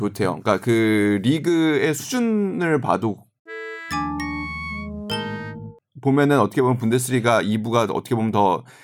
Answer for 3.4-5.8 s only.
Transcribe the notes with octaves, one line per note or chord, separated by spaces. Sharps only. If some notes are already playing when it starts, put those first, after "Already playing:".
E4 A4
D#2 F3 A3 D4 G#5 D6 A6
C#6 A#6
G#3
G#1 A2 A#3 D#4 A#4 A5 G7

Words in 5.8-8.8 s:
보면은 어떻게 보면 분데스리가 2부가 어떻게 보면 더